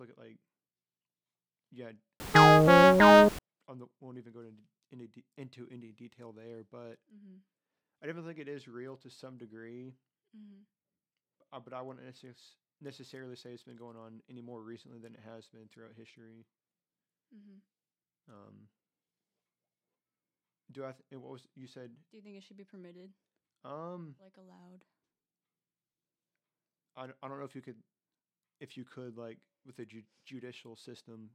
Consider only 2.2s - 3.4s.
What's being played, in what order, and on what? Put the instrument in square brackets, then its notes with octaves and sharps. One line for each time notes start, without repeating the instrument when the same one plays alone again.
[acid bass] D#3 [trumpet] G#4
[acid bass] F3 [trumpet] C#4
[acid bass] F#3
[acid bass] G#3 [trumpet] D#4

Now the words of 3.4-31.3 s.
on the won't even go into into into any detail there, but Mm-hmm. I definitely think it is real to some degree. Mm-hmm. Uh, but I wouldn't necess- necessarily say it's been going on any more recently than it has been throughout history. Mm-hmm. Um, do I? Th- what was you said? Do you think it should be permitted, Um, like allowed? I, I don't know if you could, if you could like with the ju- judicial system